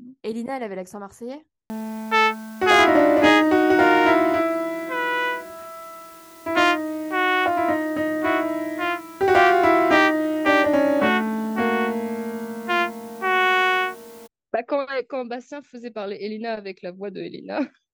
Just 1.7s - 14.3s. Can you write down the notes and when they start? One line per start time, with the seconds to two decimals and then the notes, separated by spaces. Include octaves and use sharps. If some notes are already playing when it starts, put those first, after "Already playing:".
Already playing: A3
2.12 A4
2.61 F#4
2.67 F4 G#4
2.78 E4
2.87 D#4
2.95 D4
3.17 D4
3.22 D#4 G#4
3.51 F#4
3.70 F#4
3.79 F4 A#4
4.06 E4
4.34 E4
4.90 B4
6.46 E4
6.56 D#4 F4
7.12 F#4
7.46 F4
7.57 E4
7.68 D#4
7.96 D#4
8.23 E4 F#4
8.79 F4
9.21 G4
9.28 F#4
9.34 F4 G4
9.63 E4
9.91 D#4 G4
10.46 D4 G4
10.64 D4
10.73 C#4
11.01 A3 F#4
11.57 A#3 F#4
12.69 F4
13.24 F#4